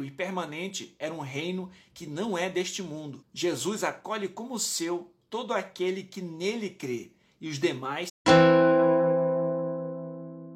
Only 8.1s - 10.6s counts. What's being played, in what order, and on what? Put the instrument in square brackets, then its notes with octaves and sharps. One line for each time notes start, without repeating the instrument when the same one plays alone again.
[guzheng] E3 C4 E4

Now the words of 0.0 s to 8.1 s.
e permanente era um reino que não é deste mundo. Jesus acolhe como seu todo aquele que nele crê, e os demais